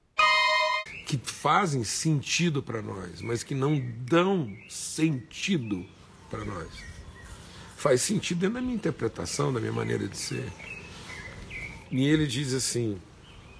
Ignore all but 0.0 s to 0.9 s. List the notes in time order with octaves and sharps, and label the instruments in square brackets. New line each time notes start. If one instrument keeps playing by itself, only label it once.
[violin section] D#5 [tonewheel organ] B5 [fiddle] C6 [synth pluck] D#6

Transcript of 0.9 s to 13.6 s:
que fazem sentido para nós, mas que não dão sentido para nós. Faz sentido dentro da minha interpretação, da minha maneira de ser. E ele diz assim: